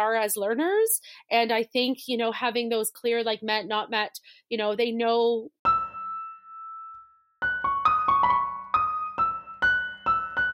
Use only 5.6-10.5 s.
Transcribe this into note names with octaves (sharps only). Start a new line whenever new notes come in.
E6
F#6
C#6
D#6
C#6
B5
C#6
D#6
E6
F#6
E6
F#6